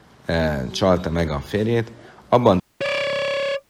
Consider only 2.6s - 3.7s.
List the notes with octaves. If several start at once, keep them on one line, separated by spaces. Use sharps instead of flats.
C#5 D5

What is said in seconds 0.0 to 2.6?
e, csalta meg a férjét, abban